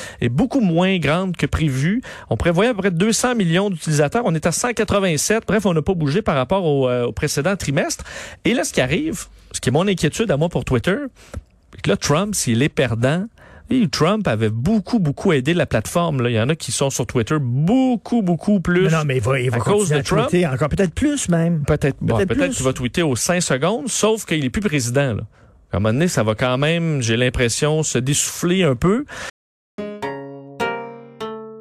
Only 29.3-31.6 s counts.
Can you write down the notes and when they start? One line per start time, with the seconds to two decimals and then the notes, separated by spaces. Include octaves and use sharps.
29.78 G#3
30.02 C#3 A#5
30.60 G3 A#3 C4 A#4
31.20 A3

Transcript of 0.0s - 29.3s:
est beaucoup moins grande que prévu. On prévoyait à peu près 200 millions d'utilisateurs, on est à 187. Bref, on n'a pas bougé par rapport au, euh, au précédent trimestre. Et là, ce qui arrive, ce qui est mon inquiétude à moi pour Twitter, c'est que là, Trump, s'il est perdant, et Trump avait beaucoup, beaucoup aidé la plateforme. Là. Il y en a qui sont sur Twitter beaucoup, beaucoup plus. Mais non, mais il va, il va à cause de à Trump? tweeter encore peut-être plus même. Peut-être bon, Peut-être plus. qu'il va tweeter aux 5 secondes, sauf qu'il est plus président. Là. À un moment donné, ça va quand même, j'ai l'impression, se dessouffler un peu.